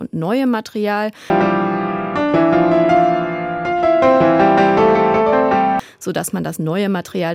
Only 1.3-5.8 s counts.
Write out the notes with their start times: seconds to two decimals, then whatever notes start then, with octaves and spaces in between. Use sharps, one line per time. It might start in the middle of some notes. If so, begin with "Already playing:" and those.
Already playing: E3 F3 G3 D4 E4 F4 G4
1.40 G3 G4
2.16 D4
2.34 E3 E4
2.52 F3 F4
2.71 E4 E5
2.89 F4 F5
3.65 F4 F5
3.83 E4 E5
4.02 C4 C5
4.20 E3 E4
4.39 G3 G4
4.57 G3 G4
4.77 A3 A4
4.95 A3 A4
5.14 A3 A4
5.26 D5
5.32 C4 C5
5.51 G3 G4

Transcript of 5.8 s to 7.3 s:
sodass man das neue Material